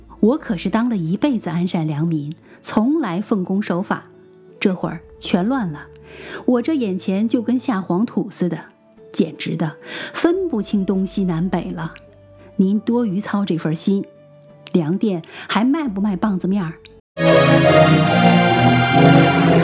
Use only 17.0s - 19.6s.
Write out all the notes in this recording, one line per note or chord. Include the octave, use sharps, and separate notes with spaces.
E2 C#3 E3 C#5 D#5
F#2 D#3 D#5 F5
A#2 F3 F5 G5
E2 B2
F#2 C#3 E3
F2 C3 E3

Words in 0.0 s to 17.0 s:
我可是当了一辈子安善良民，从来奉公守法，这会儿全乱了，我这眼前就跟下黄土似的，简直的分不清东西南北了。您多余操这份心，粮店还卖不卖棒子面儿？